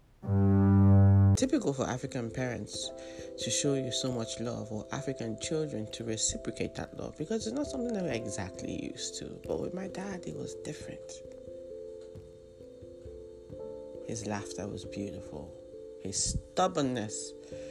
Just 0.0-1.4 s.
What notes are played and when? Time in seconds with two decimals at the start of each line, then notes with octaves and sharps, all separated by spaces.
0.23 G2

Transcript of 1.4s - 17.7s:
typical for African parents to show you so much love or African children to reciprocate that love because it's not something that we're exactly used to. But with my dad, it was different. His laughter was beautiful. His stubbornness,